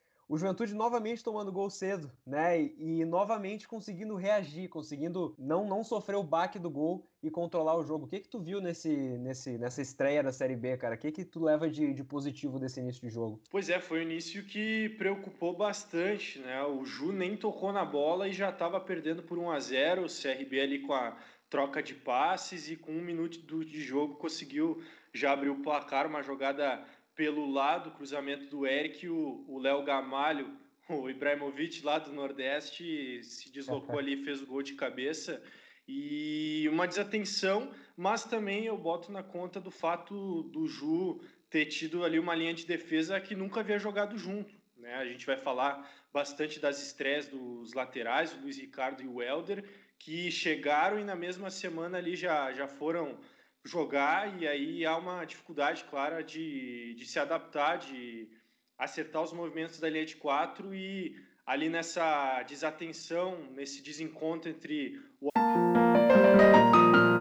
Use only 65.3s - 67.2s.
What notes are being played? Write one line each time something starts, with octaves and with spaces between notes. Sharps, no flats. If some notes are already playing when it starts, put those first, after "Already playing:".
A#3 A5
F3
A#3
A#3 D5
G3 C5
D5
G3
D#5
A#2 A#5
F3 D#6
A#2 F6